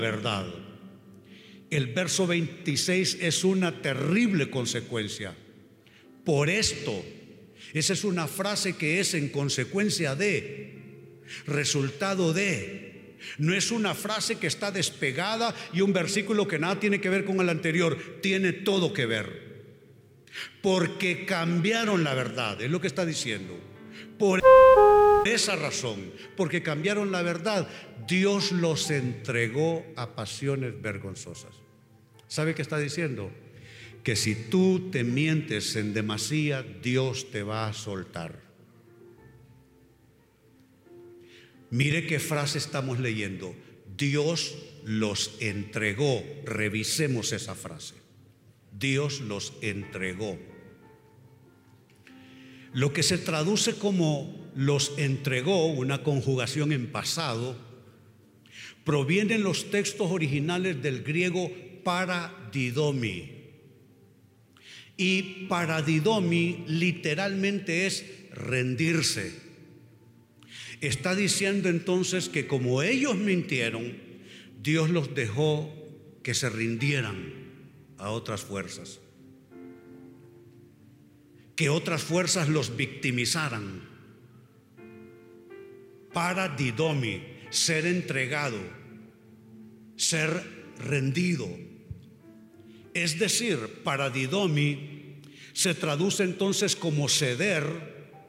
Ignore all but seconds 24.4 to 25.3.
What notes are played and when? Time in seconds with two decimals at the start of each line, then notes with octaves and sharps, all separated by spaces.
24.44 C5
24.76 G#4